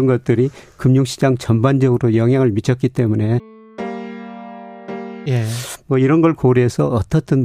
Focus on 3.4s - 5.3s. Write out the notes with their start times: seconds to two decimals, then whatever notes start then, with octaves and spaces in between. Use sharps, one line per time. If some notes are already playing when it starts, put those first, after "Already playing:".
Already playing: A3
3.78 G3 A#3
4.88 G3 A#3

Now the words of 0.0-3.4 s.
것들이 금융시장 전반적으로 영향을 미쳤기 때문에